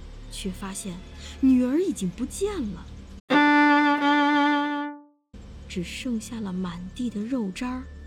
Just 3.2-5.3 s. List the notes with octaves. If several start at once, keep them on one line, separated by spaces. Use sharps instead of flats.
D4
D4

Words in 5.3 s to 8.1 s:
只剩下了满地的肉渣